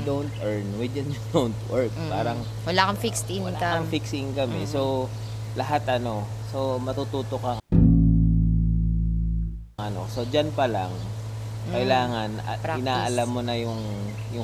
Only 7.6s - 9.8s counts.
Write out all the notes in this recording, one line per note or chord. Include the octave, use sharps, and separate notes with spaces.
A1 A#2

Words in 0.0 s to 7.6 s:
don't earn when you don't work Mm. parang Wala kang fixed wala income. kang fixed income eh. Mm. So, lahat ano, so matututo kang